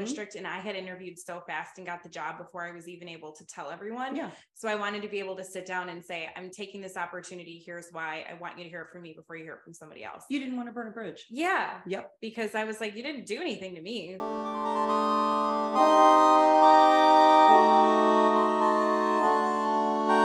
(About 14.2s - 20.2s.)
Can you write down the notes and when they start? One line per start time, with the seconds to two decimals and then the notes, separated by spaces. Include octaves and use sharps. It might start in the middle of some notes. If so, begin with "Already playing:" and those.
Already playing: A3 D4 G4
14.45 D6
14.54 C6
14.65 A#5
14.75 A5 C6
14.88 C6 D#6
15.75 C4 D#4 G4 C6 D#6
16.61 A#5 D6
17.48 A3 D#4 F#4
18.35 C6
18.48 A#5
18.60 A5 C6
19.22 A3 D4 F#4
20.09 G5 A#5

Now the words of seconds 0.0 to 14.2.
district. And I had interviewed so fast and got the job before I was even able to tell everyone. Yeah. So I wanted to be able to sit down and say, I'm taking this opportunity. Here's why I want you to hear it from me before you hear it from somebody else. You didn't want to burn a bridge. yeah. Yep. Because I was like, you didn't do anything to me.